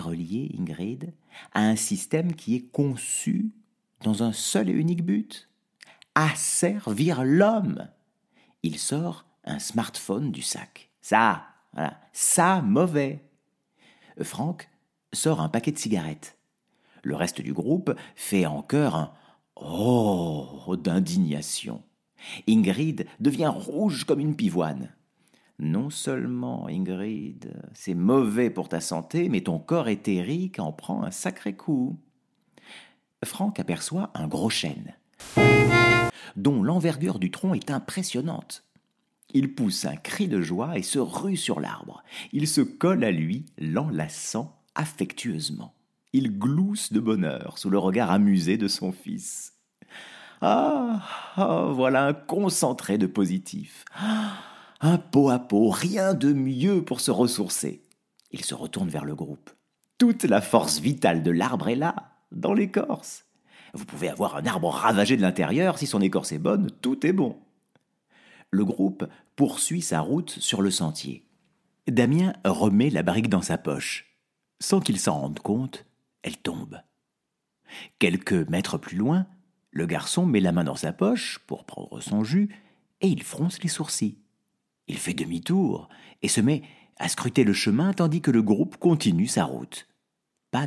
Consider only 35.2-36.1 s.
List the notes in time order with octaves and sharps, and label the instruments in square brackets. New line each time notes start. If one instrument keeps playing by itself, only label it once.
[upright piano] C2 A#2 G#3 D#4 [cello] G#4
[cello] F4